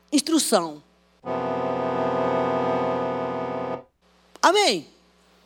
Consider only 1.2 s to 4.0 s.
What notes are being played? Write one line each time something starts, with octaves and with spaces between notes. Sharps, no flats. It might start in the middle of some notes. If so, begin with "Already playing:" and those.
F#2 C3 F3 B3